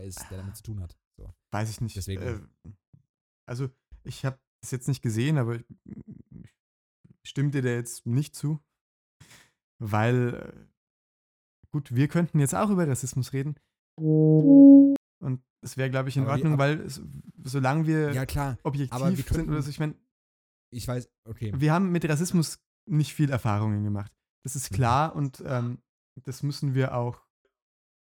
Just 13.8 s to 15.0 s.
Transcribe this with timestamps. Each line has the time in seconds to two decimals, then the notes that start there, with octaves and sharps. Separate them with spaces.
14.00 D#3
14.43 C#4